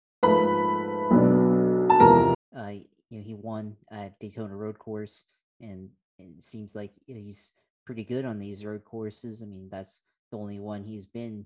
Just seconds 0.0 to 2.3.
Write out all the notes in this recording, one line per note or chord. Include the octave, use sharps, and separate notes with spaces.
G#2 F3 A3 B4 B5
B1 B2 F#3 B3 D4
A5
E2 C3 F3 A#4 A#5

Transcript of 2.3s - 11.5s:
uh, you know he won at Daytona Road Course, and it seems like he's pretty good on these road courses. I mean, that's the only one he's been.